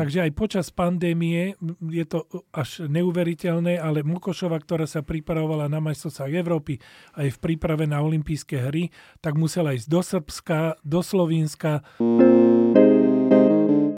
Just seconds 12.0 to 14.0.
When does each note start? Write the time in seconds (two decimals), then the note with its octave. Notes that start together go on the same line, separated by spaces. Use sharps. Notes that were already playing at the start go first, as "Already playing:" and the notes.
Already playing: A#2
12.19 C4 F4 C5
12.74 C3 G#3 D#4 G#4 C5 D#5
13.30 C3 G#3 D#4 G#4 C5 D#5
13.50 D#3
13.68 D3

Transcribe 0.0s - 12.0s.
Takže aj počas pandémie je to až neuveriteľné, ale Mukošova, ktorá sa pripravovala na majstrovstvách Európy aj v príprave na olympijské hry, tak musela ísť do Srbska, do Slovenska,